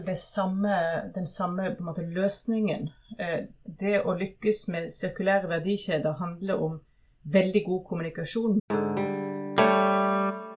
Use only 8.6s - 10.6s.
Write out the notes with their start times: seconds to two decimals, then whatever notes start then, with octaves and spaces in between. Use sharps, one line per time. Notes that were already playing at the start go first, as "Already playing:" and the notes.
8.70 G#2 D3
8.97 G3
9.58 G3 A3 C#5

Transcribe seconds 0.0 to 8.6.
den samme måte, løsningen. Eh, det å lykkes med sirkulære verdikjeder handler om veldig god kommunikasjon